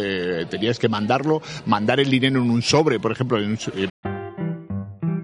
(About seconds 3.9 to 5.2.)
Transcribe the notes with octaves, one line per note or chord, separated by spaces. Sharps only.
G2 F4 G4
E3 G3
G2
E3 G3